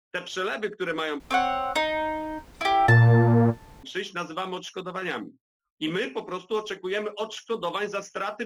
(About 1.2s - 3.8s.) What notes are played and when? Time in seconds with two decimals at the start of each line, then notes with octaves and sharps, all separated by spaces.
1.31 C4 C#5 F#5
1.76 D#4
2.61 E4 G4
2.88 A#2 A5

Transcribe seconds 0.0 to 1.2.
te przelewy, które mają